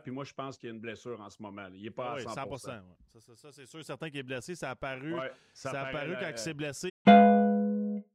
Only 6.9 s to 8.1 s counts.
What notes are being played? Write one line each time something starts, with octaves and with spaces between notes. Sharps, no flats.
G#3 B4 F5